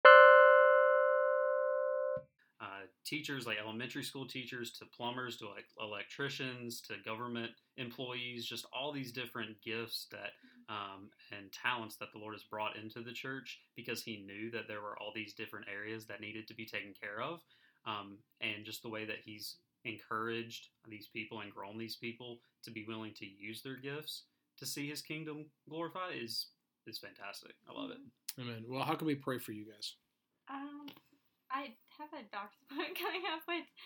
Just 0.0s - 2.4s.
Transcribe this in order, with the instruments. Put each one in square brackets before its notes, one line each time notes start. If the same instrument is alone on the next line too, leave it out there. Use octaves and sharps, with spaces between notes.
[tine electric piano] C5 D5 C6 E6 F#6